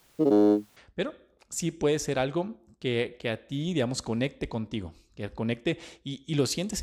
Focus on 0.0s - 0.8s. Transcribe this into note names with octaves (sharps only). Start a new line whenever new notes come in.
D#3
C#3
G#2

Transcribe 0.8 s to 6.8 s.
pero sí puede ser algo que, a ti, digamos, conecte contigo, que conecte y, lo sientes